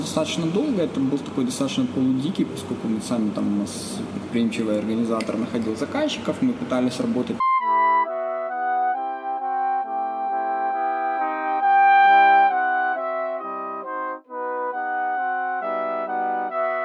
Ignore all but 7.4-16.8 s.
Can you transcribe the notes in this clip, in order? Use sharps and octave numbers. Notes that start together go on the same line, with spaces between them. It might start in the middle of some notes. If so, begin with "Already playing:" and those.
Already playing: C6
A3 E4 G4 B5
B3 F#4 E5
B3 E4 G4 F#5
C4 E4 G4 G5
C4 F#4 G5
A3 C4 E4 G4 G5
A3 C4 E4 G4
B3 E4 G4
C4 D#4 G4
B3 F#4 G5
G3 C4 E4 G4
C4 E4 G4 F#5
C4 F#4 E5
G3 C4 E4 G4 D#5
C4 D#4 F#4 C5
B3 D#4 F#4 B4
B3 D#4 G4 F#5
C4 F#4
G3 B3 D#4 F#4 E5
G3 B3 D#4 F#4 F#5
B3 F#4 E5